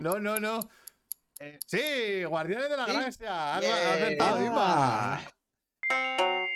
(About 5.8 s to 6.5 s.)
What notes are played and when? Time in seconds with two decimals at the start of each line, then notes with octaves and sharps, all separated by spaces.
5.83 C7
5.90 C4 C#7
6.04 F7
6.18 F#3 F7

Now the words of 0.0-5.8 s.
no, no, no. Sí, Guardianes de la ¿Sí? Galaxia. Algo- Bien. ha acertado, Ah.